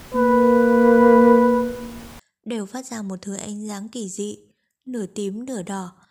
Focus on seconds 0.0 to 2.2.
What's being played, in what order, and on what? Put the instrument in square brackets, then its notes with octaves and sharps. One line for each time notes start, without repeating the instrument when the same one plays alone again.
[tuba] A#3 [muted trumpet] B4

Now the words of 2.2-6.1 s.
đều phát ra một thứ ánh sáng kỳ dị, nửa tím nửa đỏ,